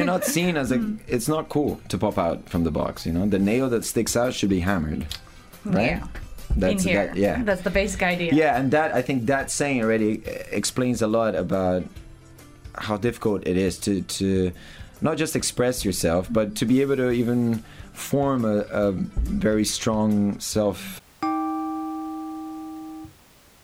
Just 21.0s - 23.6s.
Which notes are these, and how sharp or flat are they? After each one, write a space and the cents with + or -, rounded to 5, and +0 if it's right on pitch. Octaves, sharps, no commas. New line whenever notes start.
D#4 +25 G5 +0 D6 +0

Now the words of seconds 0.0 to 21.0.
not seen as a. It's not cool to pop out from the box. You know, the nail that sticks out should be hammered, right? Yeah. That's in here. that. Yeah, That's the basic idea. yeah, and that I think that saying already explains a lot about how difficult it is to to not just express yourself, but to be able to even form a, a very strong self